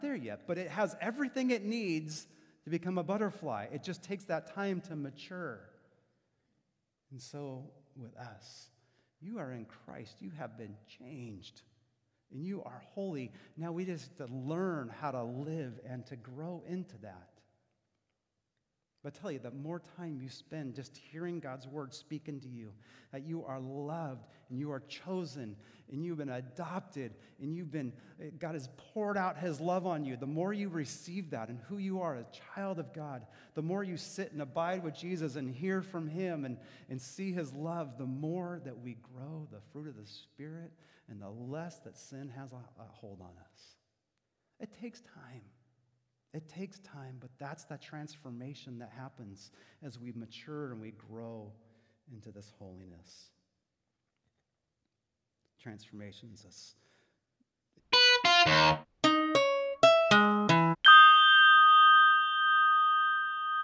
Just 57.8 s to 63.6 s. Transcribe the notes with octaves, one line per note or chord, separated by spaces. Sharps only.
B4
F4
D#2
D#4
C#5
E5
G#3
E3
D#6 G6 G7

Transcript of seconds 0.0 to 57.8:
there yet, but it has everything it needs to become a butterfly. It just takes that time to mature. And so with us, you are in Christ, you have been changed and you are holy. Now we just to learn how to live and to grow into that. But I tell you, the more time you spend just hearing God's word speaking to you, that you are loved and you are chosen and you've been adopted and you've been, God has poured out his love on you, the more you receive that and who you are, a child of God, the more you sit and abide with Jesus and hear from him and, and see his love, the more that we grow the fruit of the Spirit and the less that sin has a, a hold on us. It takes time. It takes time, but that's that transformation that happens as we mature and we grow into this holiness. Transformation is a,